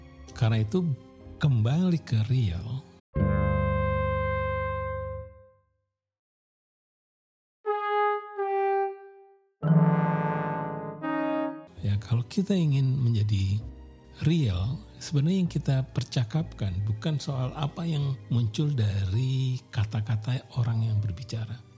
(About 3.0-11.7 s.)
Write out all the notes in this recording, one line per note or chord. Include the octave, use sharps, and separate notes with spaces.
D2 G2 C5
G#4
G4
A1 D3 D#3 F3 G#3
C#4 D#4